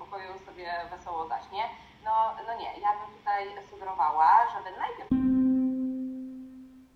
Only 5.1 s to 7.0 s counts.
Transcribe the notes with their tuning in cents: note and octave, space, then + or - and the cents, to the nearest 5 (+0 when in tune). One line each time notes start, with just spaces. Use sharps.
C4 -15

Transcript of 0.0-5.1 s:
pokoju sobie wesoło zaśnie no, nie, ja bym tutaj sugerowała, żeby najpierw